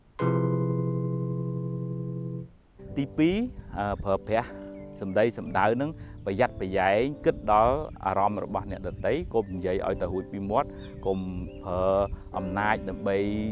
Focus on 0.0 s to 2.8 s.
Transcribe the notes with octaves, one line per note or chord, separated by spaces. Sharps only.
C3 F3 E4 G#4 B4 C6